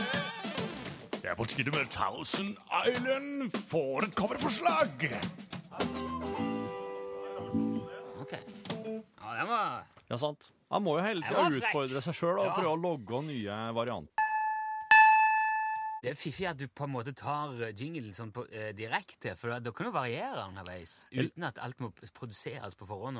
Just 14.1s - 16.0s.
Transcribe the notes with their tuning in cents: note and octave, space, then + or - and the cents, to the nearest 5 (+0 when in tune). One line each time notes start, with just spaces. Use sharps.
A5 -25
A5 -15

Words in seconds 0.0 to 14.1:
Jeg på tide med Thousand Island får et coverforslag! Ok. Ja, den var Ja, sant. Han må jo hele tida var frekk. utfordre seg sjøl og Ja. prøve å logge nye varianter.